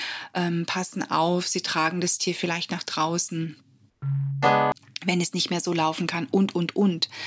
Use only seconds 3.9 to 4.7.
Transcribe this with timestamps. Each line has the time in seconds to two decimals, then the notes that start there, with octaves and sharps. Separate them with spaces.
4.02 C#3
4.43 G#3 B3 D4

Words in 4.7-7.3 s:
wenn es nicht mehr so laufen kann und, und, und.